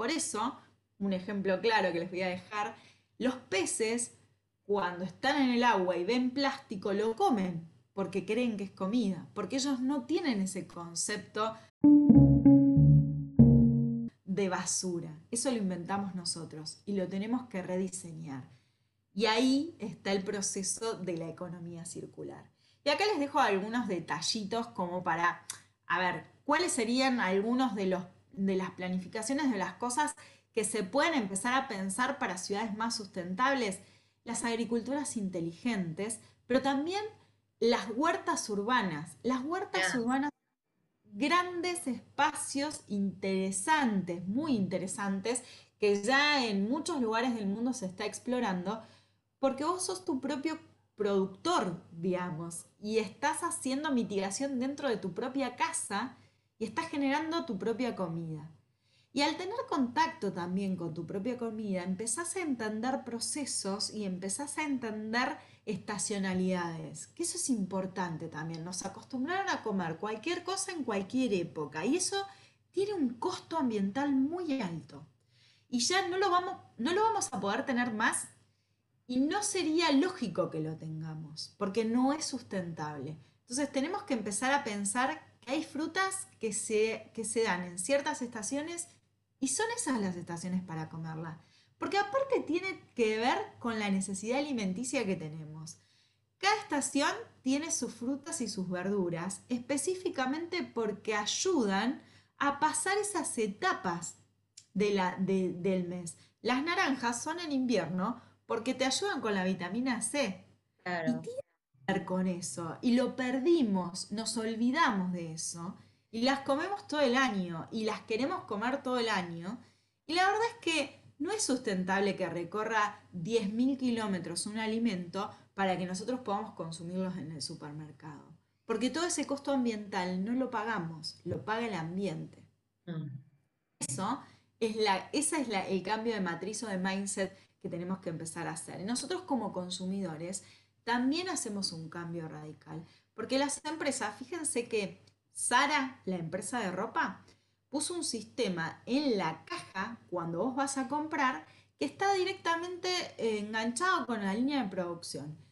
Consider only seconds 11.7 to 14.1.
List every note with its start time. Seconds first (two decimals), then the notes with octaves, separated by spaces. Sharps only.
11.84 D4
12.09 A#3
12.15 C#2 C#3 C#4
12.45 C#4
12.76 D2 D3
13.39 C#2 C#3 A#3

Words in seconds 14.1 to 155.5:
de basura. Eso lo inventamos nosotros y lo tenemos que rediseñar. Y ahí está el proceso de la economía circular. Y acá les dejo algunos detallitos como para, a ver, cuáles serían algunos de, los, de las planificaciones de las cosas que se pueden empezar a pensar para ciudades más sustentables. Las agriculturas inteligentes, pero también las huertas urbanas. Las huertas urbanas grandes espacios interesantes, muy interesantes, que ya en muchos lugares del mundo se está explorando, porque vos sos tu propio productor, digamos, y estás haciendo mitigación dentro de tu propia casa y estás generando tu propia comida. Y al tener contacto también con tu propia comida, empezás a entender procesos y empezás a entender estacionalidades, que eso es importante también. Nos acostumbraron a comer cualquier cosa en cualquier época y eso tiene un costo ambiental muy alto. Y ya no lo vamos, no lo vamos a poder tener más y no sería lógico que lo tengamos, porque no es sustentable. Entonces tenemos que empezar a pensar hay frutas que se, que se dan en ciertas estaciones y son esas las estaciones para comerla. Porque aparte tiene que ver con la necesidad alimenticia que tenemos. Cada estación tiene sus frutas y sus verduras específicamente porque ayudan a pasar esas etapas de la, del mes. Las naranjas son en invierno porque te ayudan con la vitamina C. Ver con eso. Y lo perdimos, nos olvidamos de eso y las comemos todo el año y las queremos comer todo el año. Y la verdad es que no es sustentable que recorra 10.000 kilómetros un alimento para que nosotros podamos consumirlos en el supermercado. Porque todo ese costo ambiental no lo pagamos, lo paga el ambiente. Mm. Eso es la, ese es el cambio de matriz o de mindset que tenemos que empezar a hacer. Nosotros como consumidores también hacemos un cambio radical. Porque las empresas, fíjense que Sara, la empresa de ropa, puso un sistema en la caja cuando vos vas a comprar que está directamente eh, enganchado con la línea de producción.